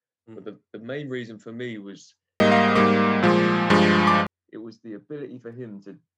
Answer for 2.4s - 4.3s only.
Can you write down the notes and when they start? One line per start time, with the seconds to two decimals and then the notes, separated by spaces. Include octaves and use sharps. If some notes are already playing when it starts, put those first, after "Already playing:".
Already playing: G#2 G3 A#3 D#5
2.52 F5
2.75 G#2 G3 A#3 D6
3.23 A#2 F3 G#3
3.70 G2 F3 G#3
4.07 D6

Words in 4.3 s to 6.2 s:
it was the ability for him to